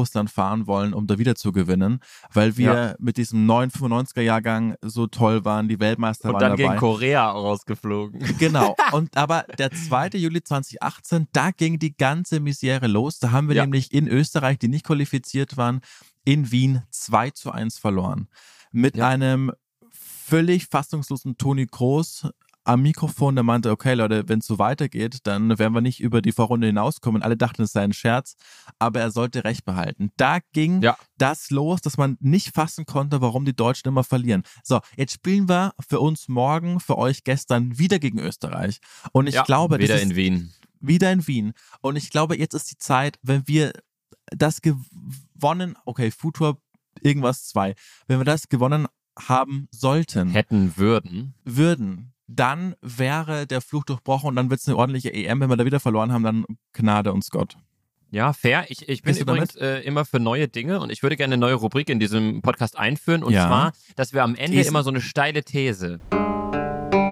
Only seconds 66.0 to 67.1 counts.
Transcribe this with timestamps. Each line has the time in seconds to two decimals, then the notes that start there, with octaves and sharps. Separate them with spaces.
66.12 G2 G#3
66.53 D3
66.92 G3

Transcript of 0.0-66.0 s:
Russland fahren wollen, um da wieder zu gewinnen, weil wir Ja. mit diesem neuen 95er-Jahrgang so toll waren, die Weltmeister Und waren dann dabei. gegen Korea rausgeflogen. Genau. Und aber der 2. Juli 2018, da ging die ganze Misere los. Da haben wir Ja. nämlich in Österreich, die nicht qualifiziert waren, in Wien 2 zu 1 verloren. Mit Ja. einem völlig fassungslosen Toni Kroos am Mikrofon, der meinte, okay Leute, wenn es so weitergeht, dann werden wir nicht über die Vorrunde hinauskommen. Alle dachten, es sei ein Scherz, aber er sollte Recht behalten. Da ging Ja. das los, dass man nicht fassen konnte, warum die Deutschen immer verlieren. So, jetzt spielen wir für uns morgen, für euch gestern wieder gegen Österreich. Und ich ja, glaube, wieder das ist in Wien. wieder in Wien. Und ich glaube, jetzt ist die Zeit, wenn wir das gewonnen, okay, Futur irgendwas zwei, wenn wir das gewonnen haben sollten, Hätten würden. würden, dann wäre der Fluch durchbrochen und dann wird es eine ordentliche EM. Wenn wir da wieder verloren haben, dann Gnade uns Gott. Ja, fair. Ich, ich bin übrigens äh, immer für neue Dinge und ich würde gerne eine neue Rubrik in diesem Podcast einführen. Und Ja. zwar, dass wir am Ende Thesen. immer so eine steile These.